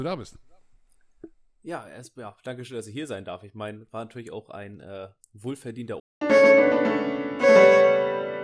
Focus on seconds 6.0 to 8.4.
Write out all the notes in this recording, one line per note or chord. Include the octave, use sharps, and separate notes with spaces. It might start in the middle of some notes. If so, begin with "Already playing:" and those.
D4
A3 C#4 C#5
A3 C#4
B3 D4
B3 D4
A3 C#4
B3 C#5
A3
G3 B3